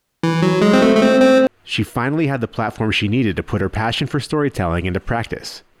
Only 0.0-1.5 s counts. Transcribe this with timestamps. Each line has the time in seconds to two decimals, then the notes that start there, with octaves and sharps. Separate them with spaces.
0.23 E3
0.42 F#3
0.62 G#3
0.73 C4
0.82 A3
0.96 A3
1.02 C4
1.20 C4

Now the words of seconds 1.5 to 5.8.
She finally had the platform she needed to put her passion for storytelling into practice